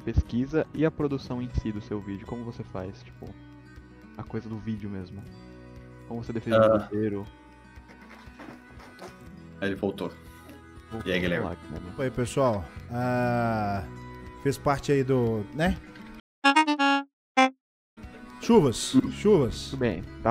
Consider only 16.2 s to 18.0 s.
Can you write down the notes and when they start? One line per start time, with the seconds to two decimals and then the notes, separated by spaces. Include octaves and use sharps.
16.45 C#4
16.56 D#4
16.67 D4
16.79 C#4
17.37 C4